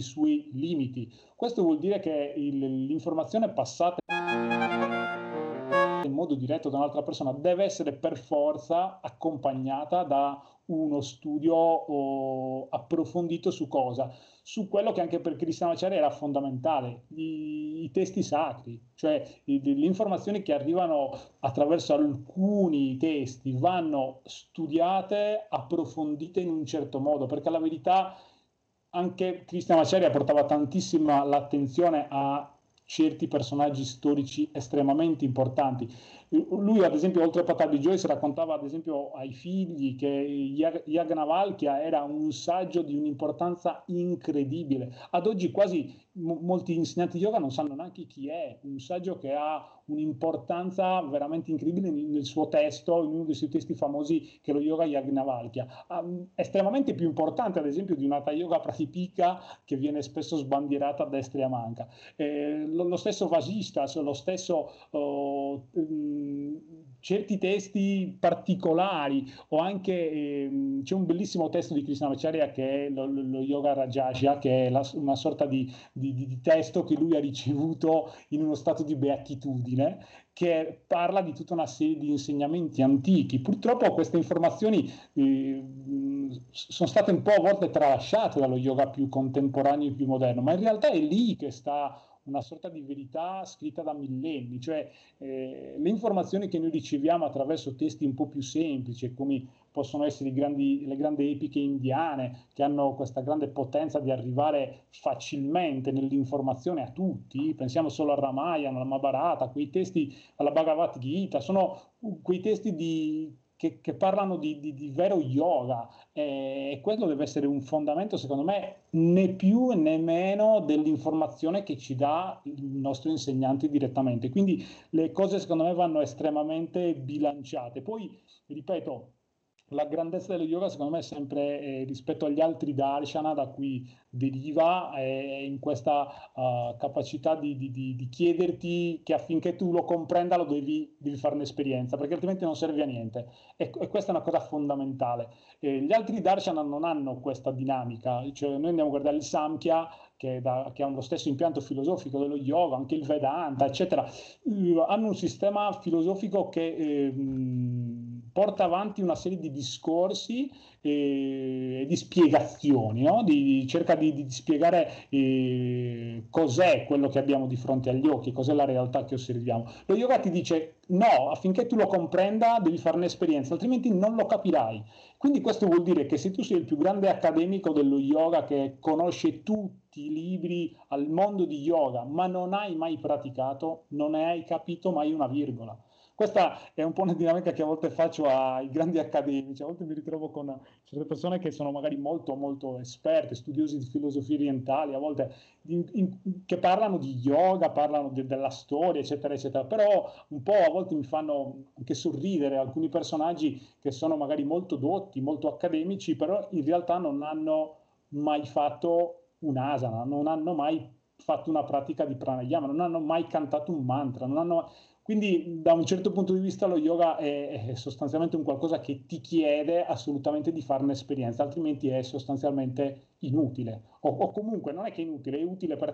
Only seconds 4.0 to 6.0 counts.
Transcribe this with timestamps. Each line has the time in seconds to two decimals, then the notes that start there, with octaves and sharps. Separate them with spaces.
4.10 F3 G#5
4.27 G#5
4.30 A#2
4.50 F3 G#5
4.61 G5
4.70 A#2 F5
4.81 C#5
4.90 F3 F5
5.11 A#2
5.31 D#3
5.51 C3
5.71 F3 C#5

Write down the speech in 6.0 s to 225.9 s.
in modo diretto da un'altra persona deve essere per forza accompagnata da uno studio approfondito su cosa? Su quello che anche per Cristiano Acciari era fondamentale, i, i testi sacri, cioè i, le informazioni che arrivano attraverso alcuni testi vanno studiate, approfondite in un certo modo, perché la verità anche Cristian Maceria portava tantissima l'attenzione a certi personaggi storici estremamente importanti. Lui, ad esempio, oltre a Patabi Joyce, raccontava ad esempio ai figli che Yagnavalkya era un saggio di un'importanza incredibile. Ad oggi quasi m- molti insegnanti di yoga non sanno neanche chi è, un saggio che ha un'importanza veramente incredibile nel suo testo, in uno dei suoi testi famosi che è lo Yoga Yagnavalkya. Um, estremamente più importante, ad esempio, di una Yoga Pratipika che viene spesso sbandierata a destra e a manca. Eh, lo, stesso Vasistas, lo stesso oh, certi testi particolari o anche eh, c'è un bellissimo testo di Krishnamacharya che è lo, lo Yoga Rajasya che è la, una sorta di, di, di, testo che lui ha ricevuto in uno stato di beatitudine che parla di tutta una serie di insegnamenti antichi. Purtroppo queste informazioni eh, sono state un po' a volte tralasciate dallo yoga più contemporaneo e più moderno ma in realtà è lì che sta una sorta di verità scritta da millenni, cioè eh, le informazioni che noi riceviamo attraverso testi un po' più semplici, come possono essere grandi, le grandi epiche indiane, che hanno questa grande potenza di arrivare facilmente nell'informazione a tutti, pensiamo solo al Ramayana, alla Mahabharata, quei testi, alla Bhagavad Gita, sono quei testi di che, che parlano di, di, di, vero yoga e quello deve essere un fondamento secondo me né più né meno dell'informazione che ci dà il nostro insegnante direttamente. Quindi le cose secondo me vanno estremamente bilanciate. Poi ripeto la grandezza dello yoga secondo me è sempre eh, rispetto agli altri darshana da cui deriva eh, in questa uh, capacità di, di, di, di, chiederti che affinché tu lo comprenda lo devi, devi fare un'esperienza perché altrimenti non serve a niente. E, e questa è una cosa fondamentale. Eh, gli altri darshana non hanno questa dinamica. Cioè noi andiamo a guardare il Samkhya che, da, che, ha lo stesso impianto filosofico dello yoga, anche il Vedanta, eccetera, uh, hanno un sistema filosofico che eh, porta avanti una serie di discorsi e di spiegazioni, no? di, cerca di, di spiegare eh, cos'è quello che abbiamo di fronte agli occhi, cos'è la realtà che osserviamo. Lo yoga ti dice no, affinché tu lo comprenda devi fare un'esperienza, altrimenti non lo capirai. Quindi questo vuol dire che se tu sei il più grande accademico dello yoga che conosce tutti i libri al mondo di yoga, ma non hai mai praticato, non ne hai capito mai una virgola. Questa è un po' una dinamica che a volte faccio ai grandi accademici, a volte mi ritrovo con certe persone che sono magari molto molto esperte, studiosi di filosofie orientali, a volte in, in, che parlano di yoga, parlano de, della storia, eccetera, eccetera, però un po' a volte mi fanno anche sorridere alcuni personaggi che sono magari molto dotti, molto accademici, però in realtà non hanno mai fatto un'asana, non hanno mai fatto una pratica di pranayama, non hanno mai cantato un mantra, non hanno quindi da un certo punto di vista lo yoga è, è, sostanzialmente un qualcosa che ti chiede assolutamente di fare un'esperienza, altrimenti è sostanzialmente inutile. O, o, comunque non è che è inutile, è utile per